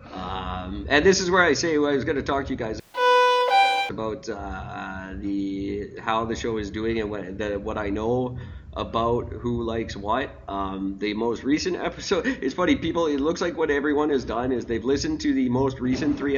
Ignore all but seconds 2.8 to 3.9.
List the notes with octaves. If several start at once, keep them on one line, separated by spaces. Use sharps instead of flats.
B4
G5